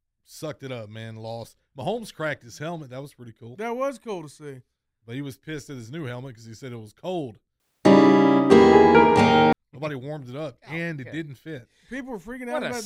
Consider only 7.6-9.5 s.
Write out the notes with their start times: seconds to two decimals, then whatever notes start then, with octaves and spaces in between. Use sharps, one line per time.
7.85 C#3 G3 C#4 D#4 E4
8.50 E2 D#3 A#3 E4 G4
8.72 G#4
8.95 A#4
9.16 D#2 D#3 A#3 D#4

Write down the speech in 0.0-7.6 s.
sucked it up, man. Lost. Mahomes cracked his helmet. That was pretty cool. That was cool to see. But he was pissed at his new helmet because he said it was cold.